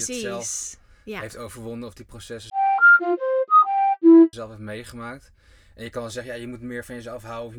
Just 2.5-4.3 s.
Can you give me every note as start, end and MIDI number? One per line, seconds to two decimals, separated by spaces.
2.54 2.77 79
2.80 2.95 89
3.00 3.13 65
3.18 3.41 72
3.48 3.61 87
3.64 3.93 79
4.03 4.21 64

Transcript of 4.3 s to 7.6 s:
zelf heeft meegemaakt. En je kan wel zeggen, ja, je moet meer van jezelf houden of je